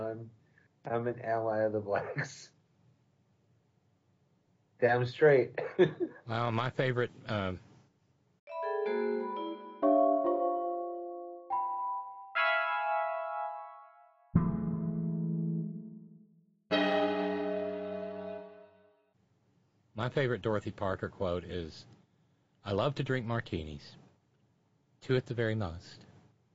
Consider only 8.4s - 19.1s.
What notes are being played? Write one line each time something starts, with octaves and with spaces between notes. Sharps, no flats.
D5 E5 B5
G#4 A4 G5
G#3 A#3 F#4 G#4 C5
B5
E4 D5
D4 G4 C#5 E5 F5 C#6
F4 C5 F5 C#6
G5 B5
E5 F5 G#5 B5 C#6 E6
E3 F#3 G#3 A3
F#2 G#4 D#5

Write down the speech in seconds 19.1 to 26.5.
my favorite Dorothy Parker quote is, "I love to drink martinis, two at the very most,